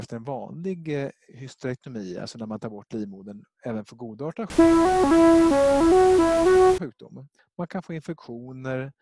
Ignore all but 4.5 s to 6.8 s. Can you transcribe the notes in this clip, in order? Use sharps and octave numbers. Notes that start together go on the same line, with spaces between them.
E4
F#4
C#4
E4
C#4
E4
F#4
E4
F#4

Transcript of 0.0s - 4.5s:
efter en vanlig eh, hysterektomi, alltså när man tar bort livmodern, även för godartad